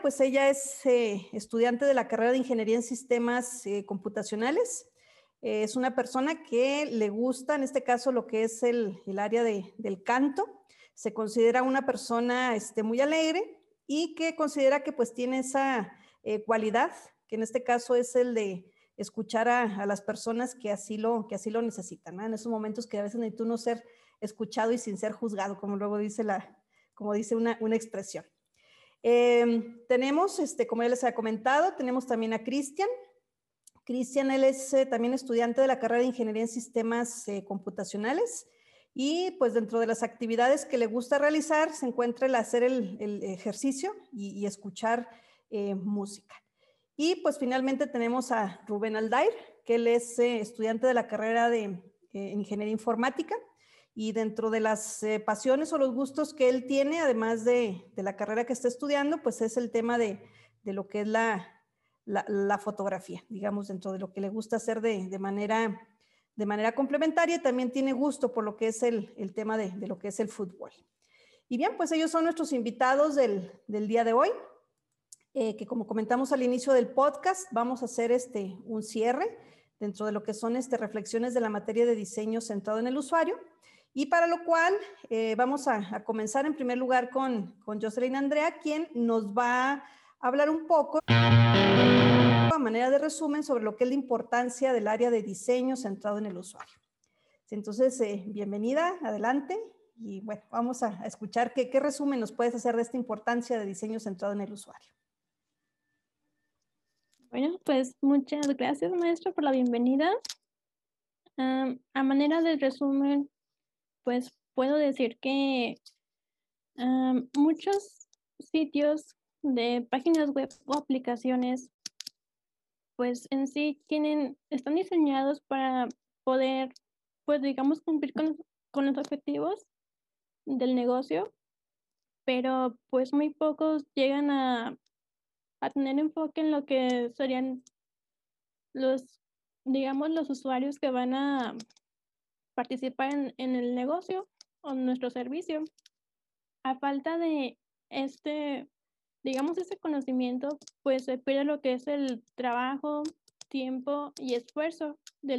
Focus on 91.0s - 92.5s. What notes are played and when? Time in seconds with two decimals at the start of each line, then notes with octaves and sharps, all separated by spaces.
91.10 A#2
91.31 A#2
91.54 G3
91.76 B3
91.97 A#2
92.20 A#2